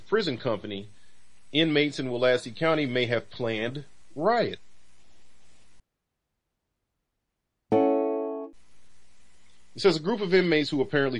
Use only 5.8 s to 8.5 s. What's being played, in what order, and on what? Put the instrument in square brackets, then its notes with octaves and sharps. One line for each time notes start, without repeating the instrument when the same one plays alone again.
[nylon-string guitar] C#4 E4 A4 F#5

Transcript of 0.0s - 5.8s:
prison company inmates in Willacy County may have planned riot.